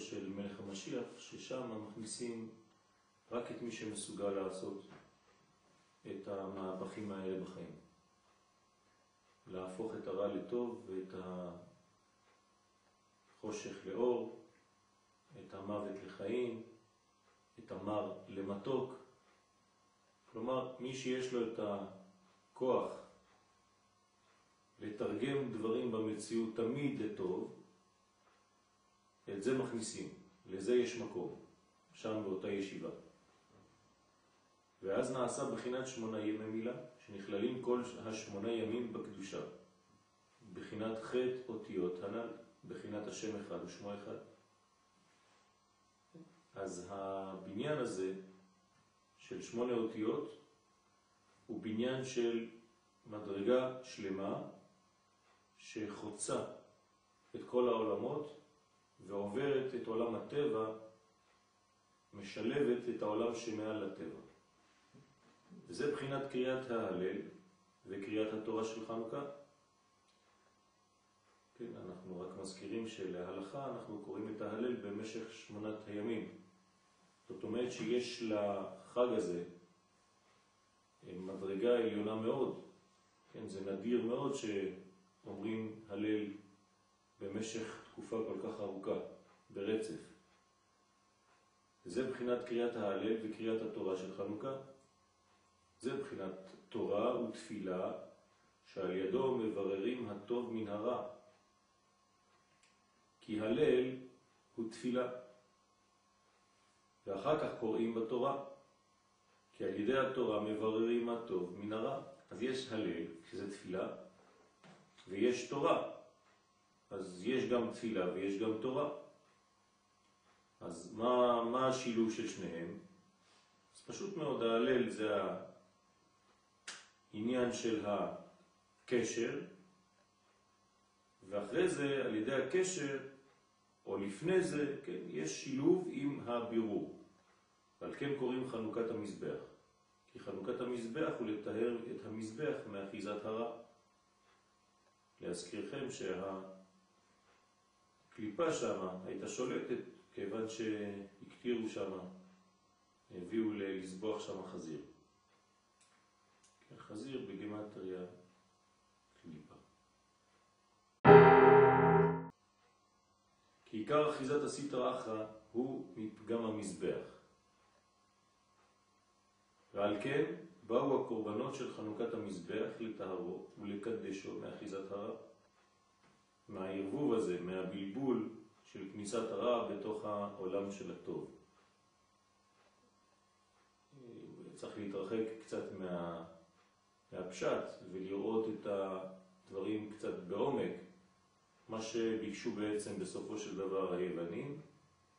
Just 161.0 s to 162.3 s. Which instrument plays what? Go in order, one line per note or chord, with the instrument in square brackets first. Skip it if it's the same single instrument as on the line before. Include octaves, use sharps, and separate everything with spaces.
[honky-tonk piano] F1 E3 G4 G#4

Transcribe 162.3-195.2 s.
עיקר אחיזת הסטרא אחרא הוא מפגם המזבח. ועל כן באו הקורבנות של חנוכת המזבח לטהרו ולקדשו מאחיזת הרע. מהערבוב הזה, מהבלבול של כניסת הרע בתוך העולם של הטוב. צריך להתרחק קצת מה, מהפשט ולראות את הדברים קצת בעומק. מה שביקשו בעצם בסופו של דבר היוונים